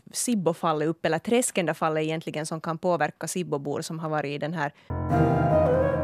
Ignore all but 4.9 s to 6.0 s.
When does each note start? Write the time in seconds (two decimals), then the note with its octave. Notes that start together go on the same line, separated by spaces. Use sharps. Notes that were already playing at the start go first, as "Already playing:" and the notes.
Already playing: F1
5.10 E2 C3 D#3 F5
5.50 F1 D#5
5.66 B4
5.74 C5
5.82 C#5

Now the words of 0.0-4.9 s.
Sibbo-fallet upp, eller Träskenda-fallet egentligen, som kan påverka Sibbobor som har varit i den här